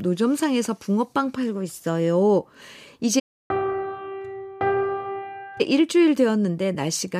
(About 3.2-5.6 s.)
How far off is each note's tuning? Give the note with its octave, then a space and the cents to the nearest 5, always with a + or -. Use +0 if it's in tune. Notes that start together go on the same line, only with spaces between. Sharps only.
G4 -15
G4 +5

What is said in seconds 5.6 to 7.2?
일주일 되었는데 날씨가